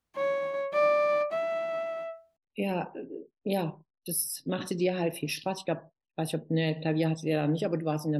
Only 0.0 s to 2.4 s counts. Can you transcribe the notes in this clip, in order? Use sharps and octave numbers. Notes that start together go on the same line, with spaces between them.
C#5
D5
E5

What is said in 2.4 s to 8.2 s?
ja, ja, das machte dir halt viel Spaß. Ich glaube, weiß ich, ob, ne, Klavier hatte ja nicht, aber du warst in der